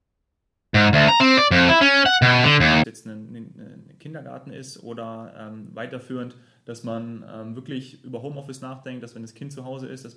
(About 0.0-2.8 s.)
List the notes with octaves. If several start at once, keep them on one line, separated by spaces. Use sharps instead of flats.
G#2
D2
A#5
C4
D5
F2
E4
C#4
F#5
B2
D3
D#2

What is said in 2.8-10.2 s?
jetzt ein, ein Kindergarten ist oder ähm, weiterführend, dass man ähm, wirklich über Homeoffice nachdenkt, dass wenn das Kind zu Hause ist, dass